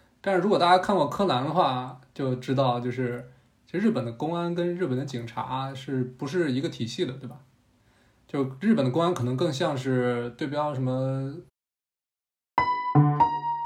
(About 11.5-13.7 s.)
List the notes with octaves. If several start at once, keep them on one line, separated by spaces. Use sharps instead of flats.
B5
D3
A#5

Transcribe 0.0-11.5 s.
但是如果大家看过柯南的话，就知道就是。其实日本的公安跟日本的警察是不是一个体系的，对吧？就日本的公安可能更像是对标什么